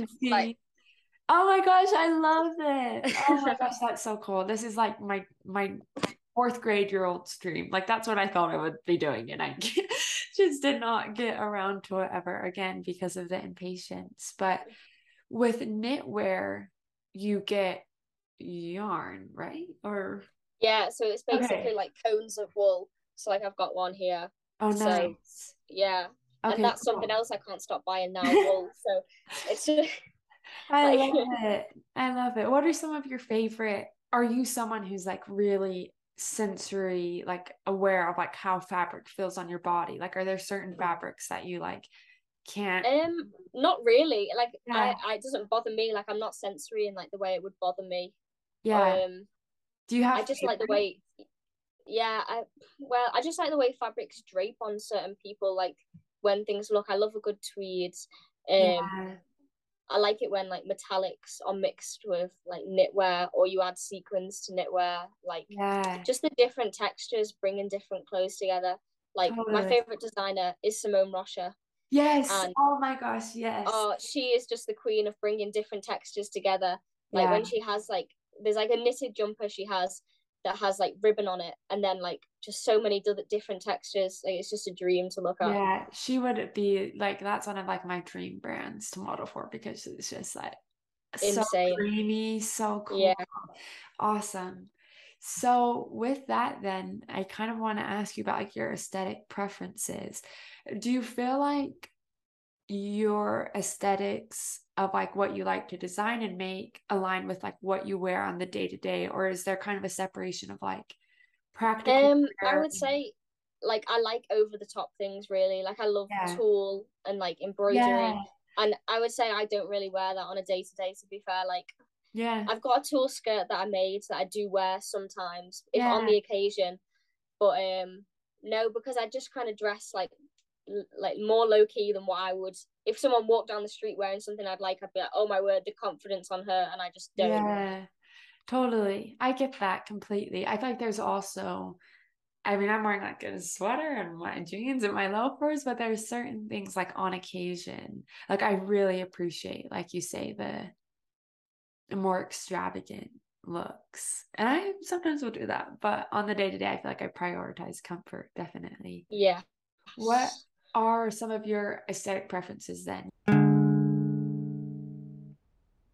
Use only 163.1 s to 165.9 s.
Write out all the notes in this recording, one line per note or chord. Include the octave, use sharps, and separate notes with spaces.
D3 G#3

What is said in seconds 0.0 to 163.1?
Like see, oh my gosh, I love it. Oh my gosh, that's so cool. This is like my my fourth grade year old's dream. Like that's what I thought I would be doing, and I just did not get around to it ever again because of the impatience. But with knitwear, you get yarn, right? Or yeah, so it's basically okay. like cones of wool. So like I've got one here. Oh, So nice. yeah. And Okay, that's something else I can't stop buying now, wool. So it's just I like love it. I love it. What are some of your favorite? Are you someone who's like really sensory, like aware of like how fabric feels on your body? Like, are there certain fabrics that you like can't? um not really. Like I, Yeah, I it doesn't bother me. Like I'm not sensory in like the way it would bother me. yeah. Um Do you have I just like the way yeah, I well, I just like the way fabrics drape on certain people, like when things look I love a good tweed. Um Yeah, I like it when like metallics are mixed with like knitwear or you add sequins to knitwear. Like yeah, just the different textures bringing different clothes together. Like my favorite designer is Simone Rocha, Yes. and Oh my gosh, yes. uh, she is just the queen of bringing different textures together. Like Yeah, when she has like there's like a knitted jumper she has that has like ribbon on it, and then like just so many different textures. Like it's just a dream to look at. yeah. She would be like that's one of like my dream brands to model for because it's just like so Insane. dreamy, so Yeah. Awesome. So with that, then I kind of want to ask you about like your aesthetic preferences. Do you feel like your aesthetics of like what you like to design and make align with like what you wear on the day to day, or is there kind of a separation of like practical Um, I would say like I like over the top things really. Like I love Yeah. tulle and like embroidery. Yeah. And I would say I don't really wear that on a day to day, to be fair. Like Yeah. I've got a tulle skirt that I made that I do wear sometimes if on the occasion. But um no, because I just kind of dress like like more low key than what I would. If someone walked down the street wearing something I'd like, I'd be like, oh my word, the confidence on her, and I just don't. Yeah, totally. I get that completely. I feel like there's also, I mean, I'm wearing like a sweater and my jeans and my loafers, but there's certain things like on occasion, like I really appreciate, like you say, the more extravagant looks. And I sometimes will do that, but on the day to day, I feel like I prioritize comfort, definitely. Yeah. What are some of your aesthetic preferences then?